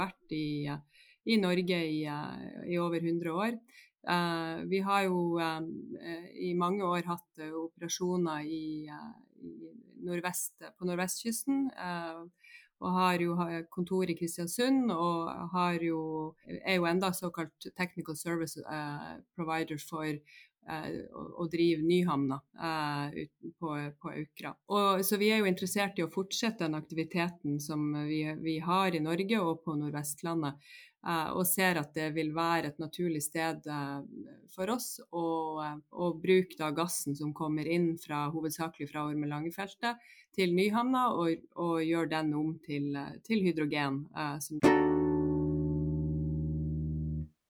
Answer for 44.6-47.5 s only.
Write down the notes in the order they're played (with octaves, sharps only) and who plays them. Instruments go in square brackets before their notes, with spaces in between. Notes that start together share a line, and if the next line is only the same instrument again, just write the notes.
[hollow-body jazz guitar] D#2 D4 F#4 A4 A#5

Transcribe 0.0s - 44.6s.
vært i i Norge i, eh, i over 100 år. Uh, vi har jo uh, i mange år hatt operasjoner i, i nordvest, på nordvestkysten. og har jo kontor i Kristiansund og jo, er jo enda såkalt technical service provider for å, drive Nyhamna på, på Aukra. Og, så vi er jo interessert i å fortsette den aktiviteten som vi, vi har i Norge og på Nordvestlandet. Eh, og ser at det vil være et naturlig sted eh, for oss å, eh, å bruke da gassen som kommer inn fra, hovedsakelig fra Ormen Lange-feltet til Nyhamna, og, og gjøre den om til, til hydrogen, som